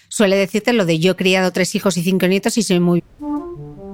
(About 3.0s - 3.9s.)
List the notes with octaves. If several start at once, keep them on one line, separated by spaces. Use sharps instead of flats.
D4
F4
D3
G3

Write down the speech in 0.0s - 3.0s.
suele decirte lo de yo he criado tres hijos y cinco nietos y sé muy